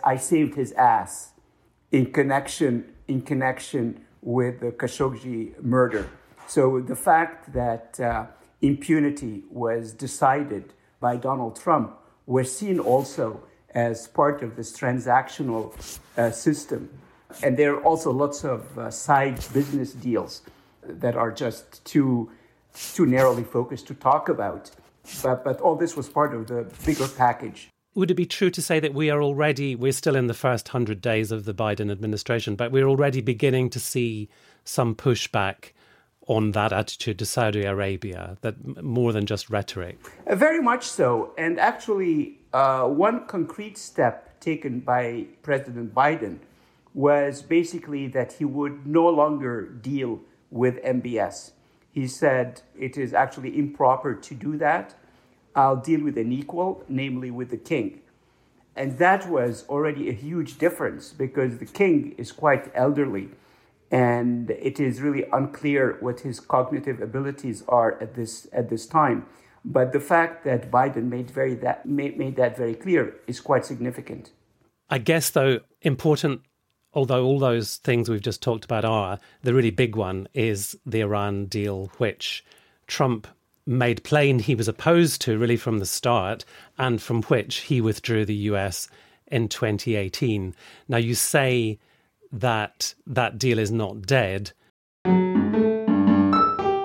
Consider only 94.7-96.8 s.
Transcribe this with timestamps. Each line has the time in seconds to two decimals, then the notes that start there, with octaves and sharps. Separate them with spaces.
95.05 F#3
95.35 G#2
95.53 A3
95.88 G2
96.07 G2
96.33 E6
96.59 G4